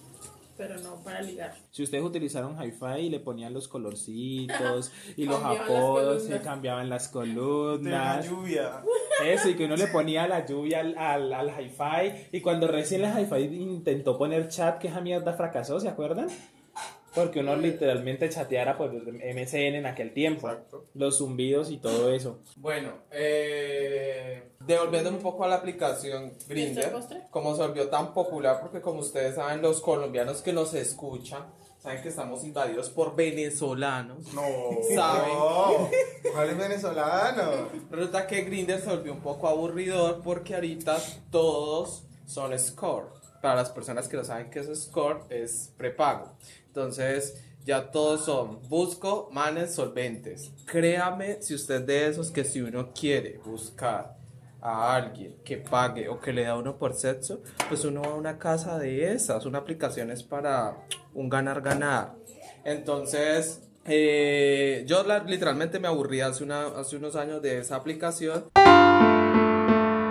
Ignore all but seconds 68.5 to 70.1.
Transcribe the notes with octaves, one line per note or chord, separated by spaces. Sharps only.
G4
G2 F4
A3
A3
A3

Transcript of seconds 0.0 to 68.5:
Pero no para ligar. Si ustedes utilizaron Hi-Fi y le ponían los colorcitos y los apodos y columnas. cambiaban las De la columnas. lluvia. Eso, y que uno le ponía la lluvia al, al, al Hi-Fi. Y cuando recién el Hi-Fi intentó poner chat, que esa mierda fracasó, ¿se acuerdan? Porque uno literalmente chateara por MSN en aquel tiempo. Exacto. Los zumbidos y todo eso. Bueno, eh, devolviendo un poco a la aplicación ¿Este Grindr, como se volvió tan popular, porque como ustedes saben, los colombianos que nos escuchan, saben que estamos invadidos por venezolanos. No. ¿Saben? No. ¿Cuál es venezolano? Resulta que Grindr se volvió un poco aburridor porque ahorita todos son score. Para las personas que no saben qué es score, es prepago. Entonces, ya todos son busco manes solventes. Créame si usted es de esos que si uno quiere buscar a alguien que pague o que le da uno por sexo, pues uno va a una casa de esas. Una aplicación es para un ganar-ganar. Entonces, eh, yo la- literalmente me aburrí hace, una, hace unos años de esa aplicación